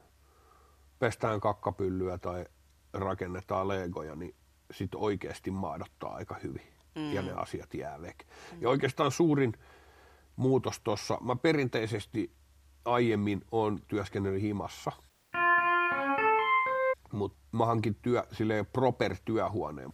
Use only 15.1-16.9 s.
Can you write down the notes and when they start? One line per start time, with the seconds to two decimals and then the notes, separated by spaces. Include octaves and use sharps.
15.34 F4
15.58 F4
15.92 C#4
16.18 A4
16.39 C6
16.66 C5